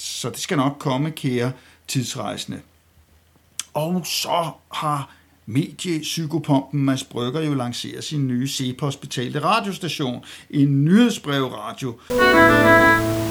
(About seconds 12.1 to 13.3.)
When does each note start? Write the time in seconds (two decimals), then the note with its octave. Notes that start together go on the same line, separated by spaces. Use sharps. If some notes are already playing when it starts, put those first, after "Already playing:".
Already playing: B3
12.19 A3 F#4
12.34 A2 E4
12.49 A3 D4
12.63 A3 E4
12.79 A2 E4